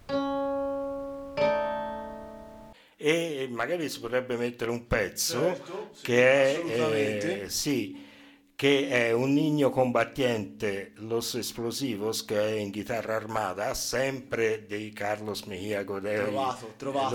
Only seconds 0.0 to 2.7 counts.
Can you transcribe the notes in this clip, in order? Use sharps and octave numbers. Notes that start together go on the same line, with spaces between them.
C#4
A3 D#4 D5